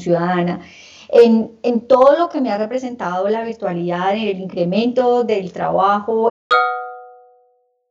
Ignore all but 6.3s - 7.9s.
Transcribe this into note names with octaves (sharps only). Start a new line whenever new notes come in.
B4 D#5 F#5 D#6 F6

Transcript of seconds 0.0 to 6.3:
ciudadana, en, en, todo lo que me ha representado la virtualidad, en el incremento del trabajo,